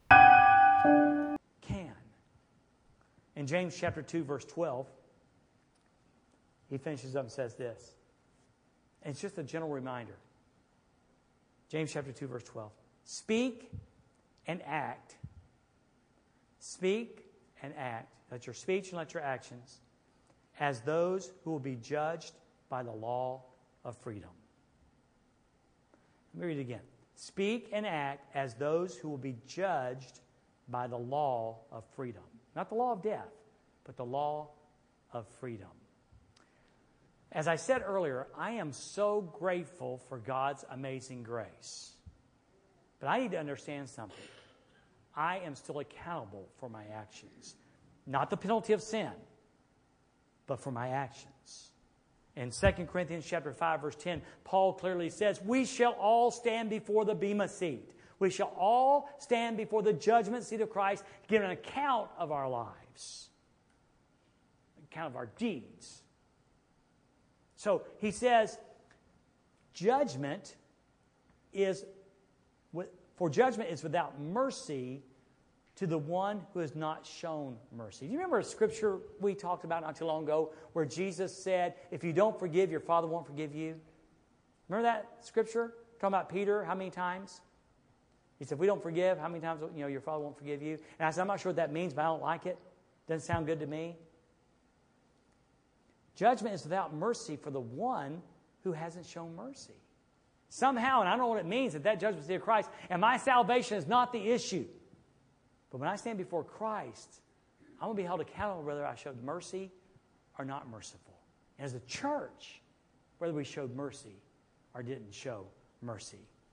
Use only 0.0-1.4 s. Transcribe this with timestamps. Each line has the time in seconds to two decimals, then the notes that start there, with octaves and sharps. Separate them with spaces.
0.11 F#5 G5 D6 F#6 G#6 D#7
0.85 D4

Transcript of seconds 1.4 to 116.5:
can. In James chapter 2, verse 12, he finishes up and says this. And it's just a gentle reminder. James chapter 2, verse 12. Speak and act. Speak and act. Let your speech and let your actions as those who will be judged by the law of freedom. Let me read it again. Speak and act as those who will be judged by the law of freedom. Not the law of death, but the law of freedom. As I said earlier, I am so grateful for God's amazing grace. But I need to understand something. I am still accountable for my actions. Not the penalty of sin, but for my actions. In 2 Corinthians chapter 5 verse 10, Paul clearly says, "We shall all stand before the bema seat. We shall all stand before the judgment seat of Christ, give an account of our lives, account of our deeds." So, he says, judgment is for judgment is without mercy to the one who has not shown mercy. Do you remember a scripture we talked about not too long ago where Jesus said, If you don't forgive, your Father won't forgive you? Remember that scripture? Talking about Peter, how many times? He said, If we don't forgive, how many times you know your Father won't forgive you? And I said, I'm not sure what that means, but I don't like it. Doesn't sound good to me. Judgment is without mercy for the one who hasn't shown mercy. Somehow, and I don't know what it means that that judgment is of Christ, and my salvation is not the issue. But when I stand before Christ, I'm going to be held accountable whether I showed mercy or not merciful. And as a church, whether we showed mercy or didn't show mercy.